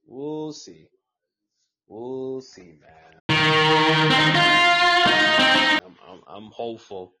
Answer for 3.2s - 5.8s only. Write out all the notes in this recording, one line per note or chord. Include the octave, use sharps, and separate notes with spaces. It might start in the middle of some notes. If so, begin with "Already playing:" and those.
D#3
C4
D#4
F4
D#4
C4
D#4